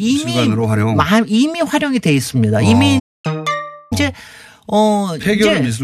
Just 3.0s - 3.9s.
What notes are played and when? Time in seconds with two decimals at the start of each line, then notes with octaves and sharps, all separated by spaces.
3.25 D#3 D#6
3.47 D5 D6 A#6 C7